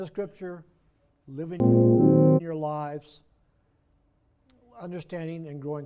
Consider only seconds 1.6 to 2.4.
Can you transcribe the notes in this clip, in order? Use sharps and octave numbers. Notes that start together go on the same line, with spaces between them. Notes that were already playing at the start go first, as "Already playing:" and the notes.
Already playing: A#2 G#3 C4
D#3 F#3 C4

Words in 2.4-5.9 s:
your lives, understanding and growing